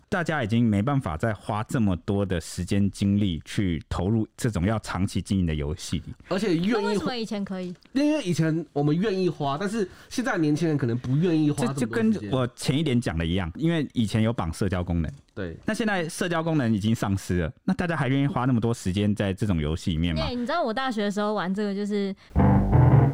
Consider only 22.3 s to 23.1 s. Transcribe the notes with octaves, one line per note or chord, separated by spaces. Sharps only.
D2 G2 B2
G1
E2 B2 D3
D2 A#2 C#3